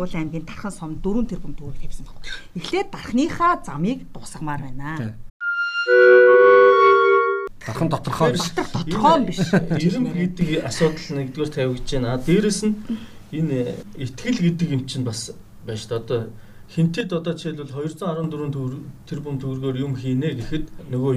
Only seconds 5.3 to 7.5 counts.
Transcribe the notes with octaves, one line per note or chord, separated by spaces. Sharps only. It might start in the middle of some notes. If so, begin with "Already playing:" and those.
F6
F#4 B4
G4 C#6
A#4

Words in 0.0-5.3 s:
уул аймгийн дархан сум 4 тэрбум төгрөг тавьсан байна. Эхлээд дархныхаа замыг дуусгамаар байна.